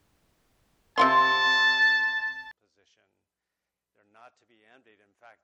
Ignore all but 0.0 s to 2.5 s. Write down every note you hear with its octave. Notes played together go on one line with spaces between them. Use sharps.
C3 F4 A5 C6